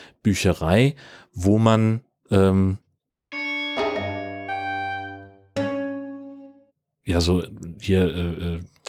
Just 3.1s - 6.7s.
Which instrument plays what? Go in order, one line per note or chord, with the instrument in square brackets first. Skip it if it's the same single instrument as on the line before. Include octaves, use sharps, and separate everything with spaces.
[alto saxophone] D4 [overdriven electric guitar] C#5
[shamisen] C4 D#4 G#4 [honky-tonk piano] E5 G5 A5
[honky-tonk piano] G2 [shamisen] D#5
[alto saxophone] G5
[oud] C#4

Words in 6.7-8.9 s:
ja so hier äh, äh,